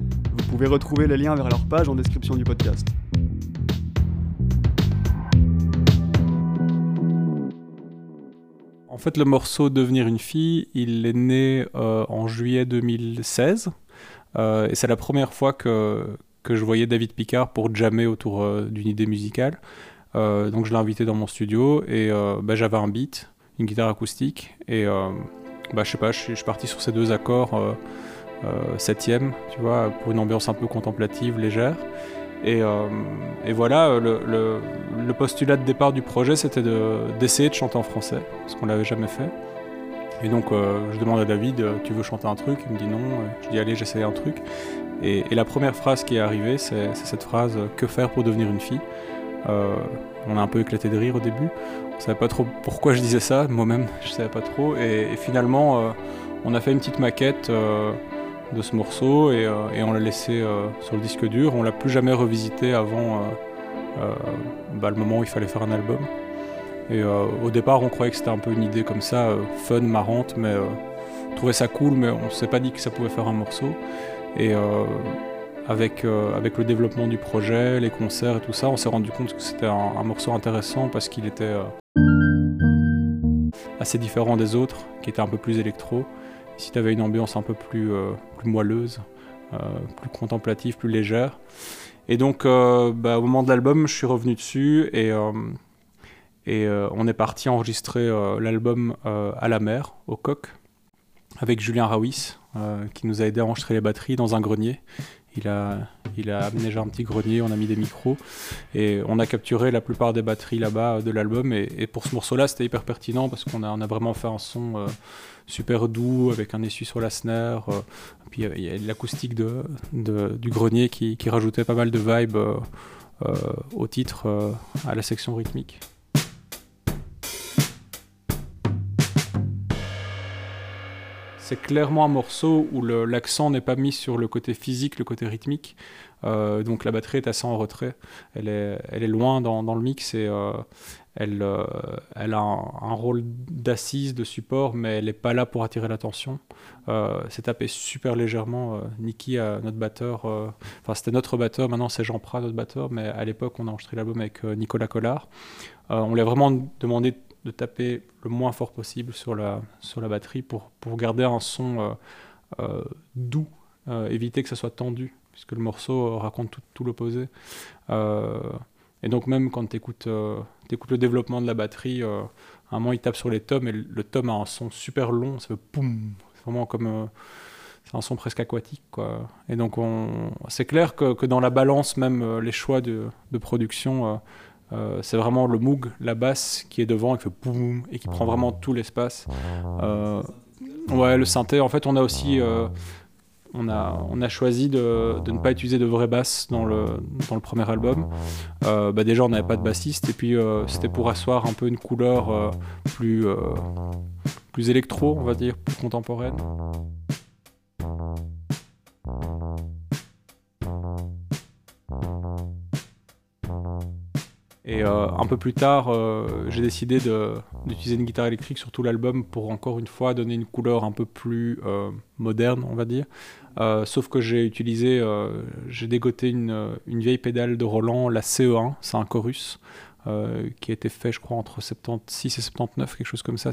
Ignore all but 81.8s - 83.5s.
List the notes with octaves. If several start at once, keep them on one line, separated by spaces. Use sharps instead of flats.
F2 D#3 A#3 D4 G6
F6
G6
F2 D#3 A#3 G6
D#2 D#3 A#3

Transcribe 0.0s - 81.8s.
Vous pouvez retrouver les liens vers leur page en description du podcast. En fait, le morceau Devenir une fille, il est né euh, en juillet 2016. Euh, et c'est la première fois que, que je voyais David Picard pour jammer autour euh, d'une idée musicale. donc je l'ai invité dans mon studio et bah, j'avais un beat, une guitare acoustique. Et bah, je sais pas, je suis, parti sur ces deux accords septième, tu vois, pour une ambiance un peu contemplative, légère. Et, et voilà, le, postulat de départ du projet, c'était d'essayer de, chanter en français, parce qu'on l'avait jamais fait. Et donc, euh, je demande à David, euh, tu veux chanter un truc? Il me dit non. Je dis, allez, j'essaie un truc. Et, la première phrase qui est arrivée, c'est cette phrase Que faire pour devenir une fille? Euh, On a un peu éclaté de rire au début. On savait pas trop pourquoi je disais ça, moi-même, je savais pas trop. Et, finalement, on a fait une petite maquette de ce morceau et, on l'a laissé sur le disque dur. On l'a plus jamais revisité avant bah, le moment où il fallait faire un album. Et euh, au départ, on croyait que c'était un peu une idée comme ça, euh, fun, marrante, mais euh, on trouvait ça cool, mais on ne s'est pas dit que ça pouvait faire un morceau. Et avec, avec le développement du projet, les concerts et tout ça, on s'est rendu compte que c'était un, morceau intéressant parce qu'il était